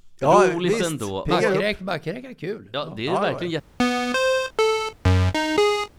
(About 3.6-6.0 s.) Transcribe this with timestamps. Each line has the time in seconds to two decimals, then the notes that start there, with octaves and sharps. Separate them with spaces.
3.80 B3
4.14 C5
4.59 A4
5.05 F#2
5.35 D#4
5.58 G#4